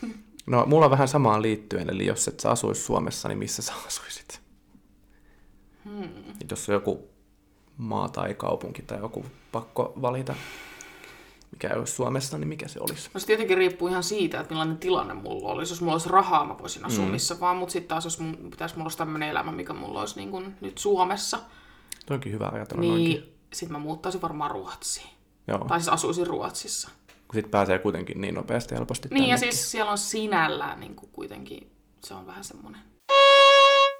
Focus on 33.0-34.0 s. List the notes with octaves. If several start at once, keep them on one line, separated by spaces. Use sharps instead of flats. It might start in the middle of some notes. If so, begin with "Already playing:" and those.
C#5